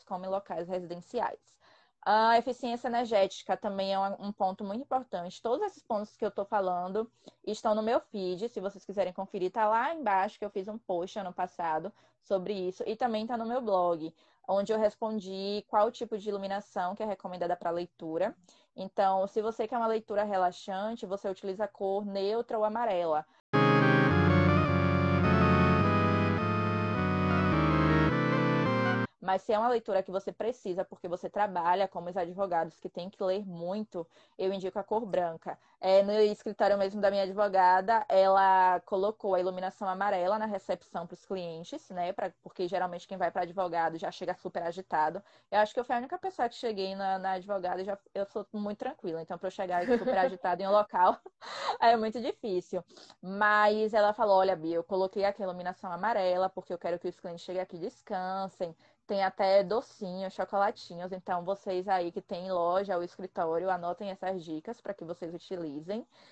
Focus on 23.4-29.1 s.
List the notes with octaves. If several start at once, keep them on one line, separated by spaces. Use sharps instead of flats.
C3 D#3 G#3 C#4 G#4
G4
F#2 D3 F3 G#4
C#5
D5
D#5
F#2 C#3 F3 D5
F2 C#3 F#3 A3 D#5
E5
D#5
G2 E3 G#3 B3
G#2 F3 A3 D#5
F#2 D3 F#3 B3
F5
E5
D#5
D#2 D#3 G#3 C#4 E4 D5
C5
A#4
C3 E3 A3 D4 B4
C5
B4
A#2 G3 C4 C5
F#5